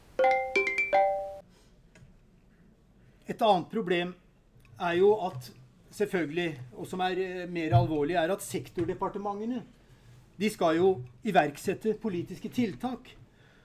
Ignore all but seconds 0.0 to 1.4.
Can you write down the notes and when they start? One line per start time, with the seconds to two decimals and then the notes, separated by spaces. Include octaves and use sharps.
0.19 C5 G5
0.31 C7
0.56 G4 D7
0.67 C7
0.78 D7
0.93 D5 G5